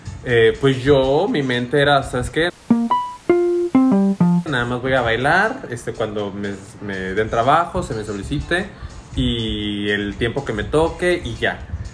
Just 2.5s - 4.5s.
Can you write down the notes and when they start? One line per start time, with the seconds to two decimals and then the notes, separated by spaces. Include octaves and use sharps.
2.70 A#3
2.91 B5
3.30 F4
3.75 C4
3.92 G3
4.20 F3